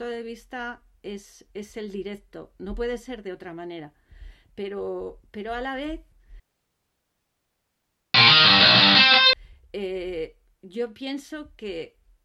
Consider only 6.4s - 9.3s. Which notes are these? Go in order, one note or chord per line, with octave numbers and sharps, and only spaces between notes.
A#2
D#3
G2
B1
G2
C4
C5